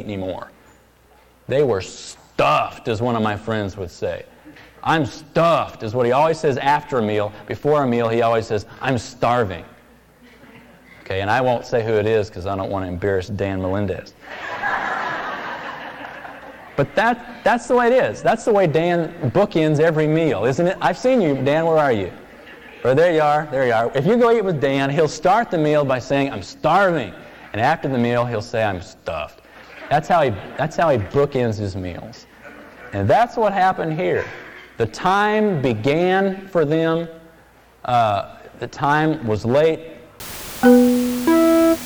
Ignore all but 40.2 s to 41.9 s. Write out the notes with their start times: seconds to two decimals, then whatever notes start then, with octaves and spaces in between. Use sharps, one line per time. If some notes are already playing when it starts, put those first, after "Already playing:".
40.63 B3 B4
41.27 E4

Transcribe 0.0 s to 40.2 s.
anymore. They were stuffed, as one of my friends would say. I'm stuffed, is what he always says after a meal. Before a meal, he always says, I'm starving. Okay, and I won't say who it is because I don't want to embarrass Dan Melendez. but that, that's the way it is. That's the way Dan bookends every meal, isn't it? I've seen you, Dan. Where are you? Or there you are. There you are. If you go eat with Dan, he'll start the meal by saying, I'm starving. And after the meal, he'll say, I'm stuffed. That's how he, that's how he bookends his meals. And that's what happened here. The time began for them. Uh, the time was late.